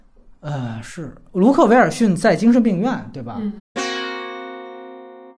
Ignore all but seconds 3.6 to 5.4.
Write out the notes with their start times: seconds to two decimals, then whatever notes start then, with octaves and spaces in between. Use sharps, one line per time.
3.76 A#3 C4 F#4